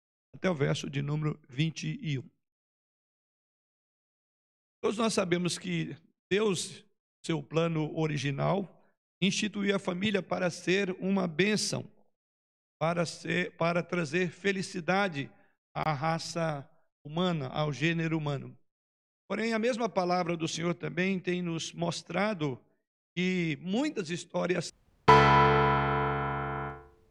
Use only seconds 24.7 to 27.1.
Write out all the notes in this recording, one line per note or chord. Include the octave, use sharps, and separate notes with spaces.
C#2 A4 B5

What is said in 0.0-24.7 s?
até o verso de número 21. Todos nós sabemos que Deus, seu plano original, instituiu a família para ser uma bênção, para, ser, para trazer felicidade à raça humana, ao gênero humano. Porém, a mesma palavra do Senhor também tem nos mostrado que muitas histórias